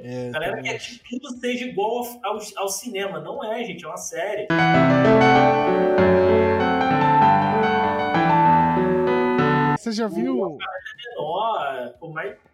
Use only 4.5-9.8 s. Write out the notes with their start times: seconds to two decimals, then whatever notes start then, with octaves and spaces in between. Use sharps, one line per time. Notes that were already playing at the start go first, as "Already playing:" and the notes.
Already playing: E3
4.59 F#5
4.74 C3 E5
4.90 D5
5.05 A3 E5
5.21 F#5
5.35 D4 G5
5.67 F#3
5.98 F#2
6.29 A3
6.59 C4 F#5
6.81 G5
6.91 D3
7.01 A5
7.22 G2 G5
7.42 G5
7.52 A3
7.63 F#5
7.83 D4 D5
7.99 F#5
8.14 E3 G5
8.29 A5
8.45 E2
8.76 F#3
9.07 B3
9.38 D3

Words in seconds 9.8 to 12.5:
Você já viu. Menor, por mais,